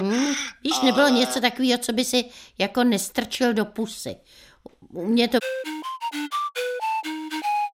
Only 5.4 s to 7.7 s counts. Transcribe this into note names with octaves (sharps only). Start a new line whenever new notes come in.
C5
D#4
C6
A#5
D4
D6
B4
A5
D#4
D#4
G#5